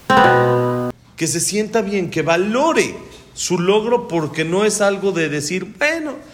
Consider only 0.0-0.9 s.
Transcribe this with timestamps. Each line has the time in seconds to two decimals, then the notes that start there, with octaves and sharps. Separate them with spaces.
0.10 C4
0.17 B3
0.24 B2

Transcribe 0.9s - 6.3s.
que se sienta bien, que valore su logro porque no es algo de decir, bueno,